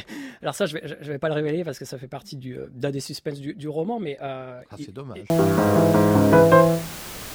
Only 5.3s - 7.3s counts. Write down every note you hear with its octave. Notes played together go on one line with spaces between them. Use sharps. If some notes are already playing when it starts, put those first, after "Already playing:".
Already playing: E3
G2
G#2
E3
G#2
C#2
E3 B4
E3 C5